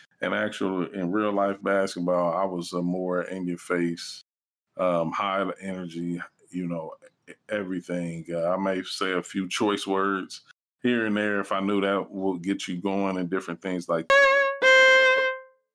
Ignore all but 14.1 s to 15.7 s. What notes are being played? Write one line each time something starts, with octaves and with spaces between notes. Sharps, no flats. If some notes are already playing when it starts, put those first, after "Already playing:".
Already playing: C#5
C5